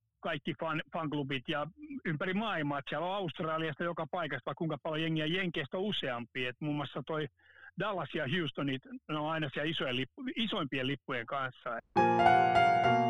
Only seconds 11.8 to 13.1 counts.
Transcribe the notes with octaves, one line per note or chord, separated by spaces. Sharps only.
A#2 F3 A#3 G#5
F5
F#5
F5
B2 A#3 F5